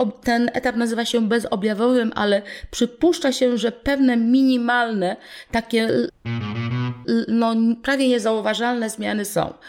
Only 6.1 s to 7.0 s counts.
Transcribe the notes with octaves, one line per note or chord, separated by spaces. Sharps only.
A#2
G#2
A#2
B2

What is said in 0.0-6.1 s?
ten etap nazywa się bezobjawowym, ale przypuszcza się, że pewne minimalne, takie